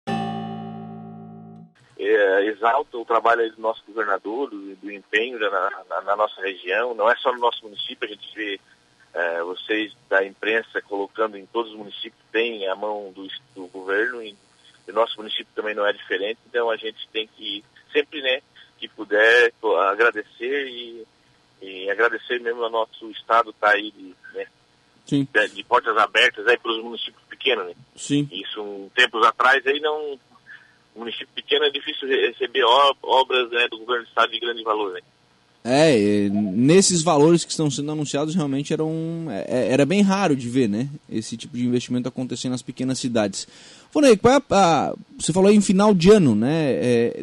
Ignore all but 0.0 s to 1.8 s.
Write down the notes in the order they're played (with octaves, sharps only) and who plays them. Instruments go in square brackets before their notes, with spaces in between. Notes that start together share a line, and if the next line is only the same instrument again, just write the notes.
[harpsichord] A1 G3 A5